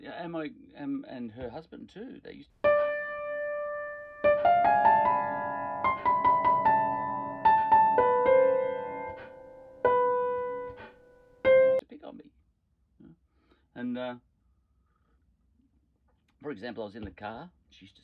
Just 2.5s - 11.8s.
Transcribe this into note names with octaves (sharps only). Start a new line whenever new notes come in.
D5
D5
F5
G#5
A5
B5
C6
B5
B5
B5
A5
A5
A5
B4
C5
B4
C5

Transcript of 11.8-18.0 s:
to pick on me, you know? and uh, for example, I was in the car used to